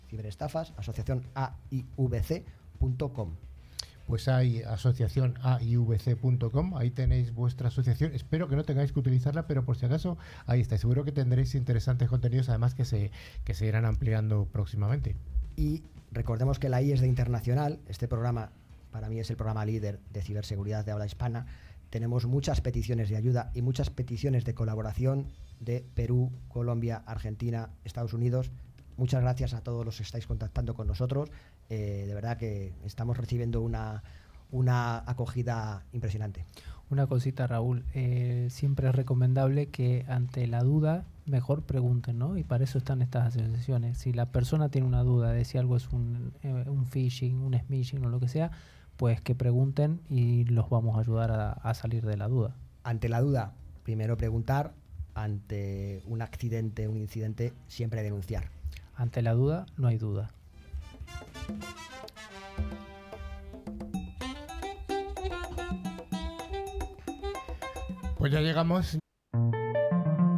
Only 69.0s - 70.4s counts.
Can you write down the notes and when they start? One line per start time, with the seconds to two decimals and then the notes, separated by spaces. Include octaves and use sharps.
69.34 A#2
69.53 A4
69.75 D5
69.91 F3
70.05 D#3
70.19 F3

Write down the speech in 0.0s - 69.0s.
Ciberestafas, asociación AIVC.com pues hay asociación AIVC.com, ahí tenéis vuestra asociación. Espero que no tengáis que utilizarla, pero por si acaso ahí está. Seguro que tendréis interesantes contenidos, además que se, que se irán ampliando próximamente. Y recordemos que la I es de internacional, este programa para mí es el programa líder de ciberseguridad de habla hispana. Tenemos muchas peticiones de ayuda y muchas peticiones de colaboración de Perú, Colombia, Argentina, Estados Unidos, Muchas gracias a todos los que estáis contactando con nosotros. Eh, de verdad que estamos recibiendo una, una acogida impresionante. Una cosita, Raúl. Eh, siempre es recomendable que ante la duda mejor pregunten, ¿no? Y para eso están estas asociaciones. Si la persona tiene una duda de si algo es un, eh, un phishing, un smishing o lo que sea, pues que pregunten y los vamos a ayudar a, a salir de la duda. Ante la duda, primero preguntar. Ante un accidente, un incidente, siempre denunciar. Ante la duda, no hay duda. Pues ya llegamos,